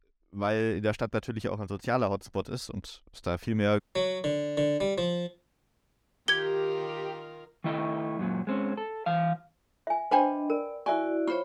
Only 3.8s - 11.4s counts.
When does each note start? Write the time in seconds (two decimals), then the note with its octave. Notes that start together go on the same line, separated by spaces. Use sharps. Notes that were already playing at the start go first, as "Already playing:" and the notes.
3.95 F#3
4.24 D3
4.57 D3
4.80 G3
4.98 F3
6.28 D#3 F4 G4 A#4 G#6 G7
7.64 D#3 A3 E4 D#5
8.19 F#2 A#2 F#3
8.47 G#3 C4 C#4
8.77 A4
9.06 E3 F5
9.87 E5 G#5
10.11 D4 B4 C5 D#5 G5 G#5 B5
10.50 A#4 D5
10.86 E4 F#4 D5 E5 G#5 C#6
11.28 F4 C5 C#5 B5 C#6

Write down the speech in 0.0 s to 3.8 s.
weil in der Stadt natürlich auch ein sozialer Hotspot ist und es da viel mehr